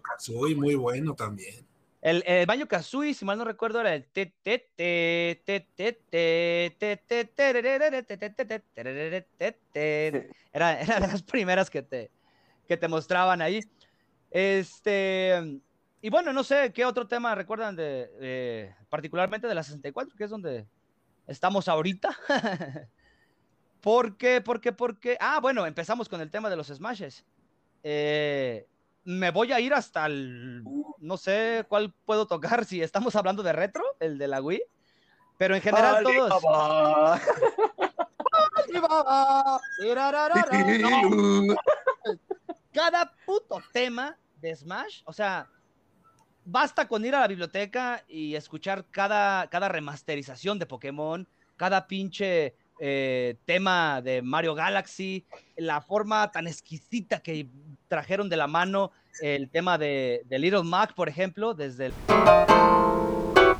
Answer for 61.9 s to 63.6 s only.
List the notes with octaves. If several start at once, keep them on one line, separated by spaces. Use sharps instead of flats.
F#3 G#3 A3 G4
F3 D#5 F5
F3 G#3 A3 E4 A#4 C5
E4 F#4 G4 B4 C#5